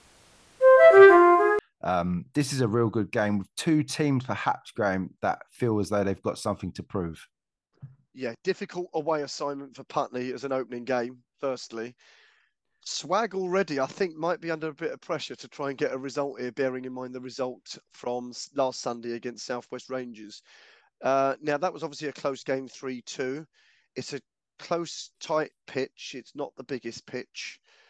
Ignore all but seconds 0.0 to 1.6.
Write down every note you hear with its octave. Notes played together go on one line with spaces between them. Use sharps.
C5
E5
G4
F4
G#4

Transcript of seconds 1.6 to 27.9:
Um, this is a real good game with two teams, perhaps, Graham, that feel as though they've got something to prove. Yeah, difficult away assignment for Putney as an opening game. Firstly, Swag already, I think, might be under a bit of pressure to try and get a result here, bearing in mind the result from last Sunday against Southwest Rangers. Uh, now that was obviously a close game, three-two. It's a close, tight pitch. It's not the biggest pitch.